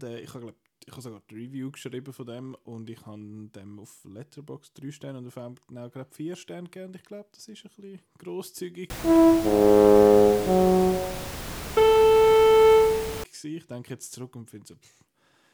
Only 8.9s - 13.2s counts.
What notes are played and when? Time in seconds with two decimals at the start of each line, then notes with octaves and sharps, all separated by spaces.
9.05 E4
9.45 G#2
10.47 F#3
11.77 A4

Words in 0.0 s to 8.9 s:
den- ich habe, glaub, ich habe sogar die Review geschrieben von dem und ich habe dem auf Letterboxd 3 Sterne und auf einem genau gerade 4 Sterne gegeben. Ich glaube, das ist ein bisschen grosszügig